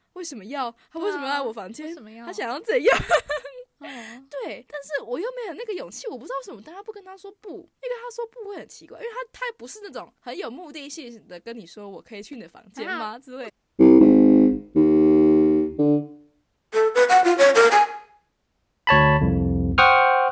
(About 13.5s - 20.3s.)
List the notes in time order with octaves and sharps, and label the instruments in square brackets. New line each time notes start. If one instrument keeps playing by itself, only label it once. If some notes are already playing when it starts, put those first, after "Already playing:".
[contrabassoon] C2
G#1
D#2
D3
[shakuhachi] A4
B4
F#5
F4
C#5
A#4
G#5
[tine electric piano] D2 C#5 A5 B5
C2 F2
C5 F#5 G5 C#6 D#6 F6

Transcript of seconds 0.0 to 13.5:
为什么要他为什么要来我房间？他想要怎样？哦，对，但是我又没有那个勇气，我不知道为什么大家不跟他说不，因为他说不会很奇怪，因为他他不是那种很有目的性的跟你说我可以去你的房间吗之类的。